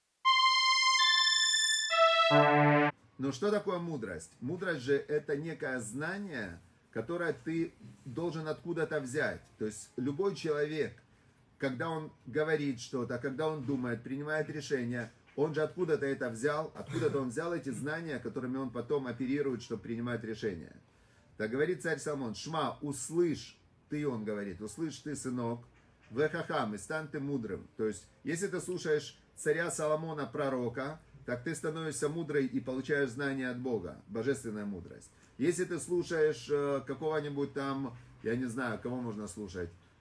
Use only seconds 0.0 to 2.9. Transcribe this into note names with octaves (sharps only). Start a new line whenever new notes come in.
C6
A6
E5
D3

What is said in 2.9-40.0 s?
Но что такое мудрость? Мудрость же это некое знание, которое ты должен откуда-то взять. То есть любой человек, когда он говорит что-то, когда он думает, принимает решение, он же откуда-то это взял, откуда-то он взял эти знания, которыми он потом оперирует, чтобы принимать решения. Так говорит царь Соломон, Шма, услышь, ты, он говорит, услышь ты, сынок, вехахам, и стань ты мудрым. То есть, если ты слушаешь царя Соломона, пророка, так ты становишься мудрой и получаешь знания от Бога, божественная мудрость. Если ты слушаешь э, какого-нибудь там, я не знаю, кого можно слушать,